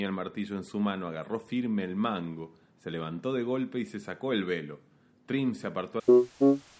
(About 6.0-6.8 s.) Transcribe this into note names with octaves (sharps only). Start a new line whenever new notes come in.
B2
C#3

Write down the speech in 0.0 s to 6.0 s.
el martillo en su mano, agarró firme el mango, se levantó de golpe y se sacó el velo. Trim se apartó